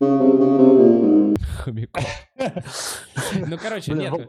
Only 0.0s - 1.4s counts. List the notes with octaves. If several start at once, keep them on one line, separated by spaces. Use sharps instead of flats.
C#3
C3
C#3
C3
A#2
G#2